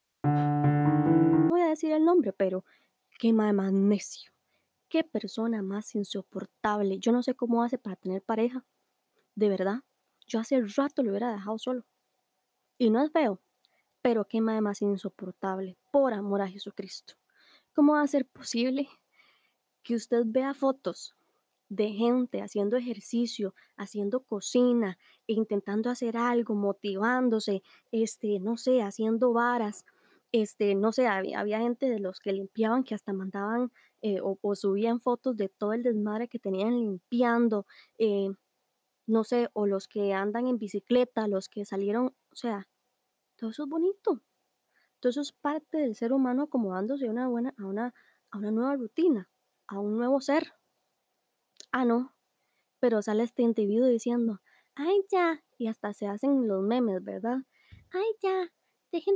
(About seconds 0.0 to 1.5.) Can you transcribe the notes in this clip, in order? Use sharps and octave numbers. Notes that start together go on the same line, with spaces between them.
D3
D3
D#3
E3
D#3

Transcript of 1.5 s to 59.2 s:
voy a decir el nombre, pero qué MAE más necio, qué persona más insoportable. Yo no sé cómo hace para tener pareja, de verdad. Yo hace rato lo hubiera dejado solo. Y no es feo, pero qué MAE más insoportable, por amor a Jesucristo. ¿Cómo va a ser posible que usted vea fotos de gente haciendo ejercicio, haciendo cocina, e intentando hacer algo, motivándose, este, no sé, haciendo varas, este, no sé, había, gente de los que limpiaban que hasta mandaban eh, o, subían fotos de todo el desmadre que tenían limpiando, eh, no sé, o los que andan en bicicleta, los que salieron, o sea, todo eso es bonito. Todo eso es parte del ser humano acomodándose una buena, a una, a una nueva rutina, a un nuevo ser. Ah, no. Pero sale este individuo diciendo, ay ya, y hasta se hacen los memes, ¿verdad? Ay ya, dejen